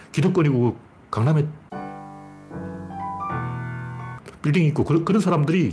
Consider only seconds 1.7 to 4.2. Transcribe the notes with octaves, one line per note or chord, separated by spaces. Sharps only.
G1 G2 D3 G3 F#5
G1 F#2 E3
G5
B5
D6
E2 B2 A3 C#6
C#6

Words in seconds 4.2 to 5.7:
빌딩 있고 그런, 그런 사람들이